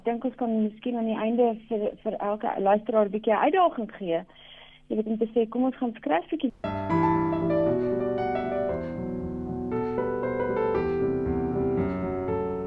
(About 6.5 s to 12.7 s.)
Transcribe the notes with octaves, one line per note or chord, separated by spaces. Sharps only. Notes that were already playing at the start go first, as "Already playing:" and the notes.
G2 E5
E3 G3 B5
A5
G2
E5
E3 G3
D5
B2 F#4
D5
G3
D5
B2 F#5
E5
G3
D5
E2 C5
B2 F#3
E2
B2 F#3
B2 A4
G3 B4
B2 C5
B4
G3
A4
E2 G4
C3 G3
E2
C3 G3
F#2
F#3
F#2 A4